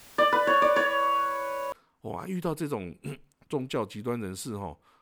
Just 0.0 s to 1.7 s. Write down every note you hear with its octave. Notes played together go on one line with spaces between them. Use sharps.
D5
B4
C#5
D5
C#5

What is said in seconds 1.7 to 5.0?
哇，遇到这种宗教极端人士哦，